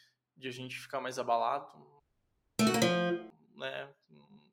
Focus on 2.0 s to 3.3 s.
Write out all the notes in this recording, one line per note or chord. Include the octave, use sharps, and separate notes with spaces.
A3
F#4
A#3
F3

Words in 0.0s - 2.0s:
de a gente ficar mais abalado,